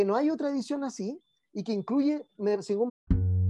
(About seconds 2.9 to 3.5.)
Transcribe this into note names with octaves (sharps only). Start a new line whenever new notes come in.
F#2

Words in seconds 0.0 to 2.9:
no hay otra edición así y que incluye, según